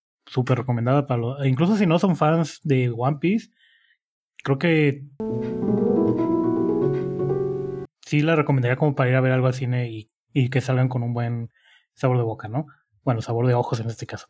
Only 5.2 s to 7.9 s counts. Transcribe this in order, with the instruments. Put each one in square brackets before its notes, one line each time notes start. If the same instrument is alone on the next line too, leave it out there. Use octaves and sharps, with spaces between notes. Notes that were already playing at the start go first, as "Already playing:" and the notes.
Already playing: [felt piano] A3
B2
F#3
G3
B2 G#3
A#3
F#3 B3
E4
B2 D#4
E4
F#3
F4
B2 F#4
G4
F#3
G#4
C#3 F#4
F#3
C#3 F#4
G4